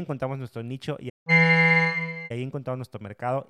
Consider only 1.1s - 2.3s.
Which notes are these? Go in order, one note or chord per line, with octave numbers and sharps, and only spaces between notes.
E3 C7